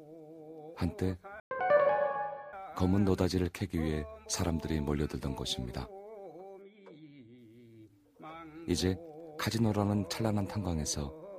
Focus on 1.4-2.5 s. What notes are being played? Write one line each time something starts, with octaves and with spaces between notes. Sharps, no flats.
C5
F#5
D5
C#5
G#5